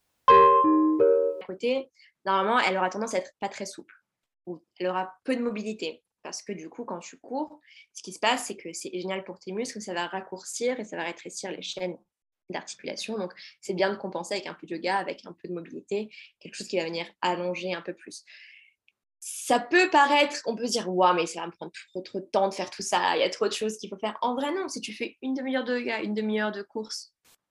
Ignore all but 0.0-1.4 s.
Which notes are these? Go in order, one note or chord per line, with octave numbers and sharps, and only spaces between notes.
G4 A#4 C#5 C6
D#4
G4 A#4 C#5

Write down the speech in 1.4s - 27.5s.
côté, normalement, elle aura tendance à être pas très souple. Ou elle aura peu de mobilité. Parce que du coup, quand tu cours, ce qui se passe, c'est que c'est génial pour tes muscles, ça va raccourcir et ça va rétrécir les chaînes d'articulation. Donc, c'est bien de compenser avec un peu de yoga, avec un peu de mobilité, quelque chose qui va venir allonger un peu plus ça peut paraître, on peut se dire, waouh, mais ça va me prendre trop, trop de temps de faire tout ça, il y a trop de choses qu'il faut faire. En vrai, non, si tu fais une demi-heure de yoga, une demi-heure de course